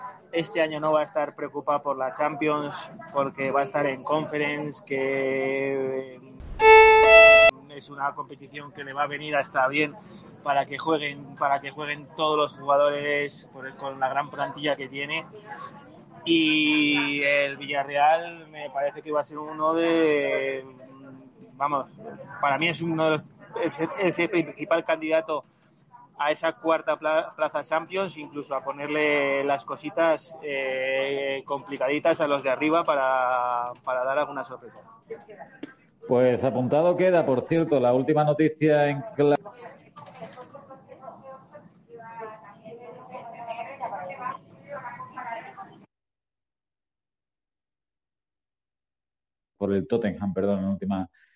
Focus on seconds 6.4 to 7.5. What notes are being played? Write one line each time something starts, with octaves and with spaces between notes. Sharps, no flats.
A4
E5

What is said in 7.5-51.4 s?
es una competición que le va a venir hasta bien para que jueguen, para que jueguen todos los jugadores con la gran plantilla que tiene y el Villarreal me parece que va a ser uno de, vamos, para mí es uno de los, el principal candidato a esa cuarta plaza Champions, incluso a ponerle las cositas eh, complicaditas a los de arriba para, para dar alguna sorpresa. Pues apuntado queda, por cierto, la última noticia en clase. Por el Tottenham, perdón, en la última